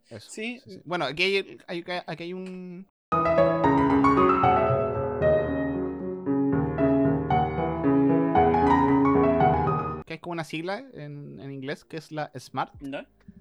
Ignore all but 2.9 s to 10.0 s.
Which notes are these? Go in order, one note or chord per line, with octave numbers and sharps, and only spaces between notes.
E3 D#6
E5
E3 C#5
C#2 A#5
B5
C#2 B5
C#6
F#3 D#6
E6
E1 F#5
E5
E1
E1
D#2 D#5
C#3
F#3
F#3
C#3
D#2
C#3 E5
D#2
D#2 F#5
E3
C#3
E3
E2 F#5
G#5
C#3 B5
A#5
C#3 B5
C#6
E2
E5
D#2 F#5
G#5
D#2 D#6
D#6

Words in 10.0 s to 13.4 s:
que hay como una sigla en, en inglés que es la SMART, ¿no?